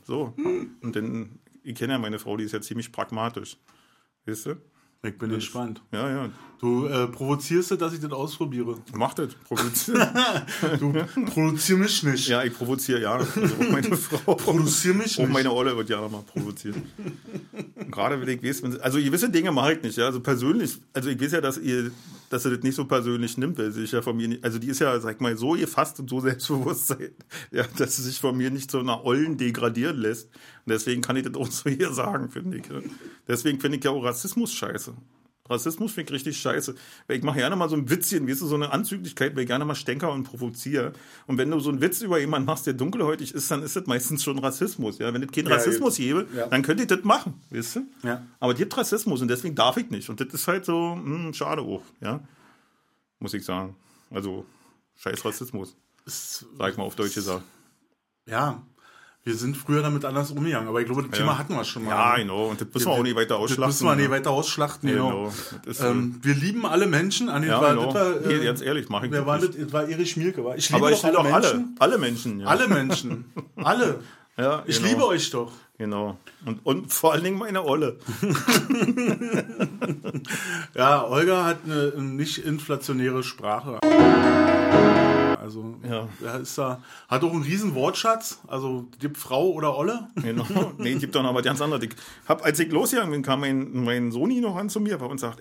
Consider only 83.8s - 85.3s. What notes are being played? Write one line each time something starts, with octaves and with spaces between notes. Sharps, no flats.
D#4
E4
F#2 E3 B3 F#4
D#4
E4
F#2 C#3 E3 G#3 B3 D#4
E4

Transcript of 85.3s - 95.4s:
Also Ja. ist da, hat auch einen riesen Wortschatz. Also gibt Frau oder Olle. Genau. Nee, gibt doch noch was ganz anderes. Ich hab, als ich losgegangen bin, kam mein, mein Soni noch an zu mir und sagt,